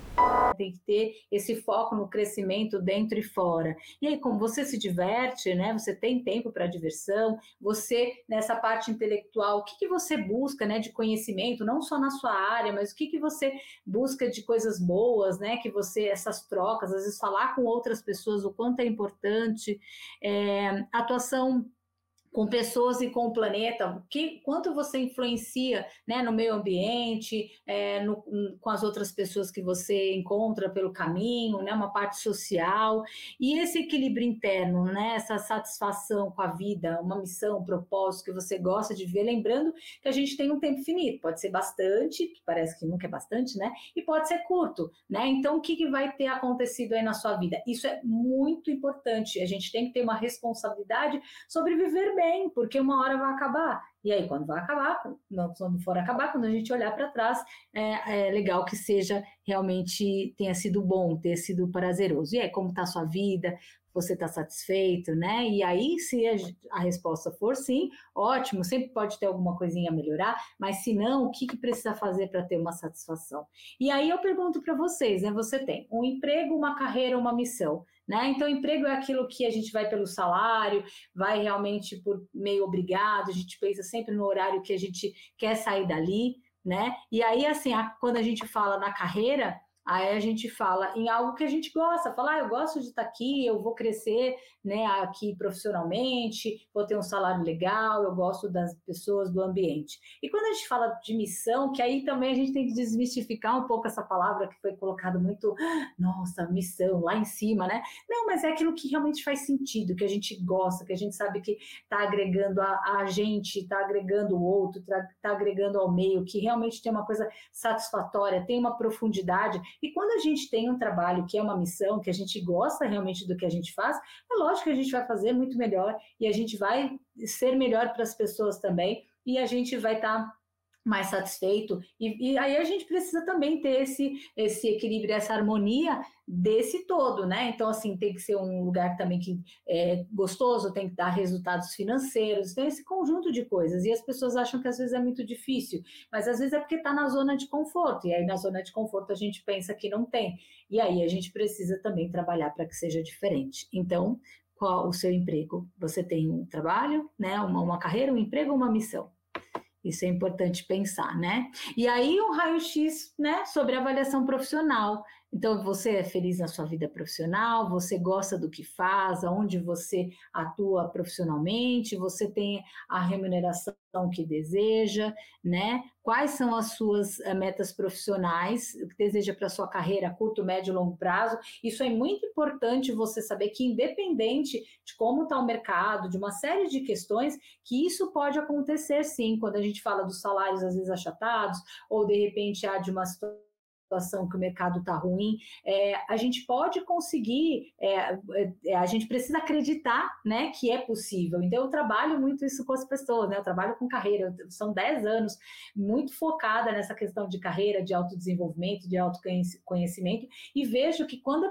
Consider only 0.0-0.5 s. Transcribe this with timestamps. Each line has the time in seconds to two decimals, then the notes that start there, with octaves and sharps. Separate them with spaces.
0.18 D#2 D3 G#3 B3 B5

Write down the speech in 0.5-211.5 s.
Tem que ter esse foco no crescimento dentro e fora. E aí, como você se diverte, né? Você tem tempo para diversão, você nessa parte intelectual, o que, que você busca, né, de conhecimento, não só na sua área, mas o que, que você busca de coisas boas, né, que você, essas trocas, às vezes falar com outras pessoas, o quanto é importante, é, atuação com pessoas e com o planeta, que, quanto você influencia né, no meio ambiente, é, no, com as outras pessoas que você encontra pelo caminho, né, uma parte social, e esse equilíbrio interno, né, essa satisfação com a vida, uma missão, um propósito que você gosta de ver, lembrando que a gente tem um tempo finito, pode ser bastante, que parece que nunca é bastante, né, e pode ser curto, né, então o que, que vai ter acontecido aí na sua vida? Isso é muito importante, a gente tem que ter uma responsabilidade sobre viver bem bem, porque uma hora vai acabar. E aí, quando vai acabar, quando for acabar, quando a gente olhar para trás, é, é, legal que seja realmente tenha sido bom, tenha sido prazeroso. E aí, como está a sua vida? Você está satisfeito, né? E aí, se a, a, resposta for sim, ótimo, sempre pode ter alguma coisinha a melhorar, mas se não, o que, que precisa fazer para ter uma satisfação? E aí eu pergunto para vocês, né? Você tem um emprego, uma carreira, uma missão. Né? Então, emprego é aquilo que a gente vai pelo salário, vai realmente por meio obrigado, a gente pensa sempre no horário que a gente quer sair dali, né? E aí, assim, a, quando a gente fala na carreira, Aí a gente fala em algo que a gente gosta, fala, ah, eu gosto de estar aqui, eu vou crescer, né, aqui profissionalmente, vou ter um salário legal, eu gosto das pessoas, do ambiente. E quando a gente fala de missão, que aí também a gente tem que desmistificar um pouco essa palavra que foi colocada muito, nossa, missão, lá em cima, né? Não, mas é aquilo que realmente faz sentido, que a gente gosta, que a gente sabe que está agregando a, a gente, está agregando o outro, está tá agregando ao meio, que realmente tem uma coisa satisfatória, tem uma profundidade E quando a gente tem um trabalho que é uma missão, que a gente gosta realmente do que a gente faz, é lógico que a gente vai fazer muito melhor e a gente vai ser melhor para as pessoas também e a gente vai estar tá mais satisfeito. E, e, aí a gente precisa também ter esse, esse equilíbrio, essa harmonia desse todo, né? Então, assim, tem que ser um lugar também que é gostoso, tem que dar resultados financeiros, tem esse conjunto de coisas. E as pessoas acham que às vezes é muito difícil, mas às vezes é porque está na zona de conforto. E aí na zona de conforto a gente pensa que não tem. E aí a gente precisa também trabalhar para que seja diferente. Então, qual o seu emprego? Você tem um trabalho, né? Uma, uma carreira, um emprego, uma missão. Isso é importante pensar, né? E aí um raio-x, né, sobre avaliação profissional. Então, você é feliz na sua vida profissional, você gosta do que faz, aonde você atua profissionalmente, você tem a remuneração que deseja, né? Quais são as suas eh, metas profissionais que deseja para sua carreira curto, médio e longo prazo? Isso é muito importante você saber que, independente de como está o mercado, de uma série de questões, que isso pode acontecer sim, quando a gente fala dos salários às vezes achatados, ou de repente há de uma situação situação que o mercado está ruim, é, a gente pode conseguir, é, é, a gente precisa acreditar né, que é possível. Então, eu trabalho muito isso com as pessoas, né? Eu trabalho com carreira, são 10 anos muito focada nessa questão de carreira, de autodesenvolvimento, de autoconhecimento, e vejo que quando a